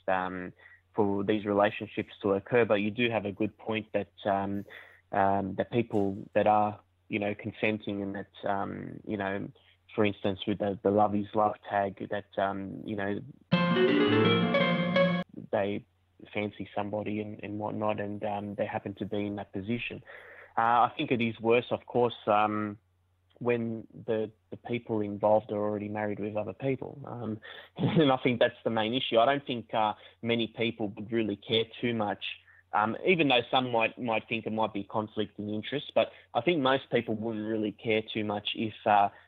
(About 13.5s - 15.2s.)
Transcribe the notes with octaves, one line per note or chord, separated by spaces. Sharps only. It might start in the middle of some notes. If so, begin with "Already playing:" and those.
F3 C5
A#3
F#4
D4 G4
G#4
A2
A4
F3 A#4
A#3
C#5
F3 C5
F3
F3 C#5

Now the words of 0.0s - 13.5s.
Um, for these relationships to occur. But you do have a good point that um, um, that people that are you know consenting and that um, you know, for instance, with the, the love is love tag, that um, you know